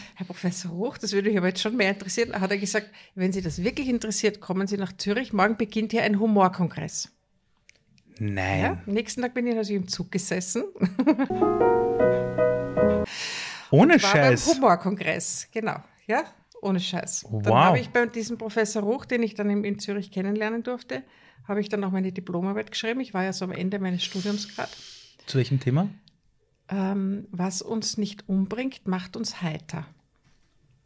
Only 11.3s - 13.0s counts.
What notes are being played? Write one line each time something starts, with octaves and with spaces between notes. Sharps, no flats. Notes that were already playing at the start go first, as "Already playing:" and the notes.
Already playing: A#2 G#3 F#4
F4 G#4
F#4 A#4
B2 F#3 B4 D#5
B4 D#5
F2 F3 G#3 B4 D#5